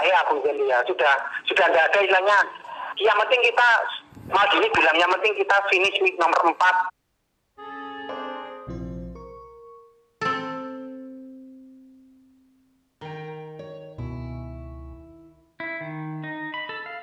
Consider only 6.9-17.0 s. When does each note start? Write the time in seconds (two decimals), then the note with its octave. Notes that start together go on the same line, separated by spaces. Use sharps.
7.58 C#4 G#4 A4
8.09 C4 D4 C5
8.67 A#1 C3 F3 E4 C5
9.15 A#4 C#6
10.21 C4 A4
13.01 D#3 G5 A#5
13.59 C#5
13.98 C#2 B2 E4
15.60 E4
15.81 D#3
16.24 D#4
16.54 B5
16.69 A4
16.86 F5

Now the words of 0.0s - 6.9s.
saya Fendi ya sudah sudah nggak ada istilahnya. Yang penting kita Mas ini bilang yang penting kita finish week nomor 4